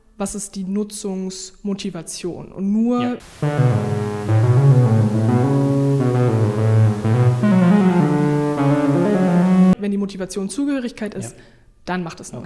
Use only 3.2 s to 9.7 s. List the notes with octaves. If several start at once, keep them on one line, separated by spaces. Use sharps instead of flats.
D3
B2
G#2
A2
B2
C#3
B2
A2
G#2
A2
B2
C#3
B2
B2
A2
G#2
A2
G#2
A2
B2
G#3
F#3
F3
G#3
F#3
F3
D3
C#3
D3
C#3
F3
G#3
F#3
F3
F#3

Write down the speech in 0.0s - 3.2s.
was ist die Nutzungsmotivation. Und nur ja.